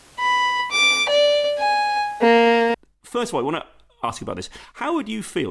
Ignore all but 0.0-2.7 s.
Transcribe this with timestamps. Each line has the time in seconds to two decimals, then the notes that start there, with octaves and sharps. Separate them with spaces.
0.20 B5
0.71 D6
1.09 D5
1.58 G#5
2.22 A#3